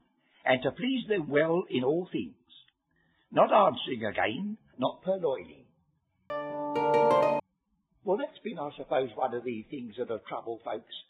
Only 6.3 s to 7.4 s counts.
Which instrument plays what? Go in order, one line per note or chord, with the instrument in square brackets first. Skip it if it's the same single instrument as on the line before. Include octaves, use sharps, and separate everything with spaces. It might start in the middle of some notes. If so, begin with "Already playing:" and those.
Already playing: [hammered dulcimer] D3 [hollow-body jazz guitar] D5
[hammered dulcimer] G3 D4
[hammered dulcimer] D3 [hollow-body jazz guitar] A#4
[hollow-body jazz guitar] A#4
[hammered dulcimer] G3 A#3
[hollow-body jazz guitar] C5
D#5